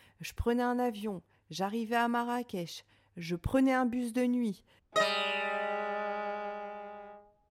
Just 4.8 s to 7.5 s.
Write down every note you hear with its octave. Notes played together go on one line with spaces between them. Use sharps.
G3 G#3 D#5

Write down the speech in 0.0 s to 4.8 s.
je prenais un avion, J'arrivais à Marrakech, je prenais un bus de nuit,